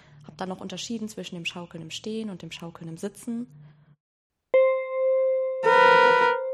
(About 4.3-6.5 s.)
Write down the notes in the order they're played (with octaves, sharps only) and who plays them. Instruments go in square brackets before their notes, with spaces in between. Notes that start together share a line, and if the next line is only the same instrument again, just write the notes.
[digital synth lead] C5
[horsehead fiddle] A#4 B4